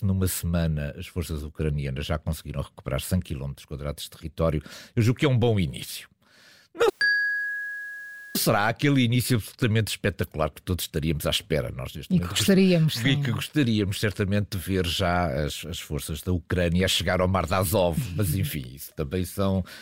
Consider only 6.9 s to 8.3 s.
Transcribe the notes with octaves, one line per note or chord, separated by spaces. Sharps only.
G#6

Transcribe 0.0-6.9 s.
numa semana as forças ucranianas já conseguiram recuperar 100 km quadrados de território, eu julgo que é um bom início. Não